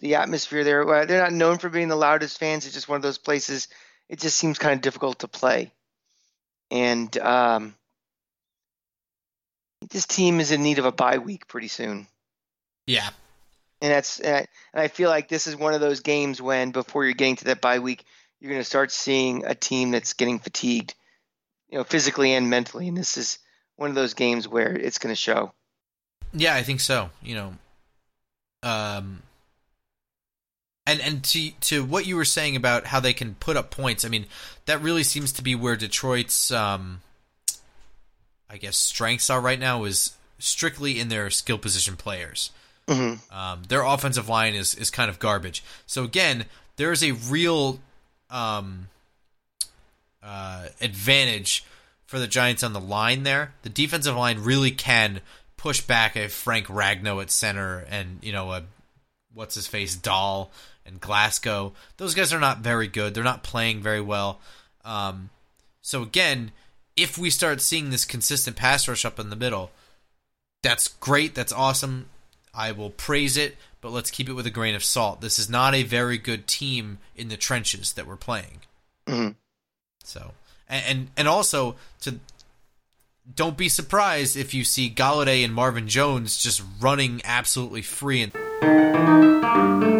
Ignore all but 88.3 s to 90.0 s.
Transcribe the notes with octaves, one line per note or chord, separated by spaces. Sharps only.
A4
D#3
F#5
E3
D#4
E5
A#3
G2
A3